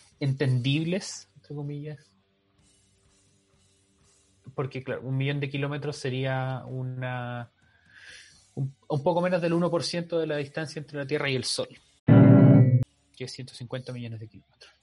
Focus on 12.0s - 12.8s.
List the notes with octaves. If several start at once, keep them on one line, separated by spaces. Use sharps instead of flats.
D#2 A#2 C#3 E3 G3
B2
C3
C3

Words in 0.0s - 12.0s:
entendibles, entre comillas. Porque, claro, un millón de kilómetros sería una. Un, un poco menos del 1% de la distancia entre la Tierra y el Sol,